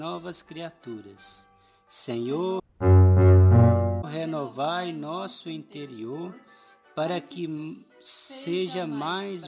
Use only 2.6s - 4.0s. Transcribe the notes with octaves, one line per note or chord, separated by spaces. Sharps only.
F#2
F#2
A#2